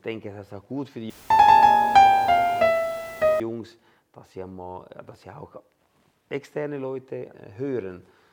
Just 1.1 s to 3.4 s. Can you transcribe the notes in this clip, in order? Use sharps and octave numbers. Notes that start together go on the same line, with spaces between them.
A5
G#5
A5
G#5
G5
F5
E5
D#5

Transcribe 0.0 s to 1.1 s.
denke, das ist auch gut für die